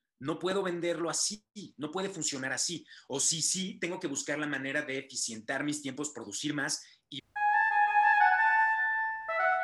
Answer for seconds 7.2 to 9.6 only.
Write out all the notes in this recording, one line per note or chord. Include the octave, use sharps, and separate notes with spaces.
G#5
A5
G#5
G#5
A5
G#5
F#5
A5
E5
F#5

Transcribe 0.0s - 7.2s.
No puedo venderlo así, no puede funcionar así. O si sí, tengo que buscar la manera de eficientar mis tiempos, producir más y